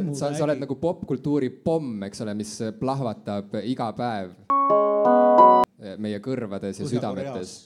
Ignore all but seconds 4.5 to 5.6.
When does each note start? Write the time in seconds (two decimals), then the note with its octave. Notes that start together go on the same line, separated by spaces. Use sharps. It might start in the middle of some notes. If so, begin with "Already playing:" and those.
Already playing: C#4 C#6
4.70 G#3
5.05 B3
5.38 F#3 B5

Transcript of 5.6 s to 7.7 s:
meie kõrvades ja südametes